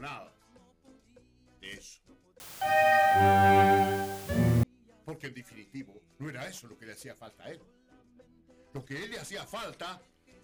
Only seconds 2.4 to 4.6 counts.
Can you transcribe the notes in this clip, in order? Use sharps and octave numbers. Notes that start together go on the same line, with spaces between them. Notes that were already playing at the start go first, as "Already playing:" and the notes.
D#5 G5
G2 G3
E2 A#2 F#3 D5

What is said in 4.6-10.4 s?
Porque en definitivo no era eso lo que le hacía falta a él. Lo que a él le hacía falta